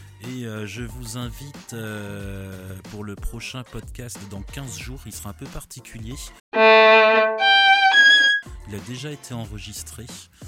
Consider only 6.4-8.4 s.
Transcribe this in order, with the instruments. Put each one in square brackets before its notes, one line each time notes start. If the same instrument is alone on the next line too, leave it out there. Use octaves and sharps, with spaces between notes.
[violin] A3
G5
G#6